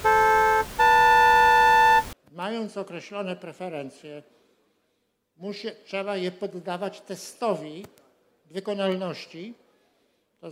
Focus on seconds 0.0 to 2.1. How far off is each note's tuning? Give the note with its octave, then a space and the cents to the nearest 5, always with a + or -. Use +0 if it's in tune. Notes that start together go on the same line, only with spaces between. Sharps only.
A4 -10 C5 +0
B4 -35 A5 +10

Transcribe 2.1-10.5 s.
mając określone preferencje, musi, trzeba je poddawać testowi wykonalności, to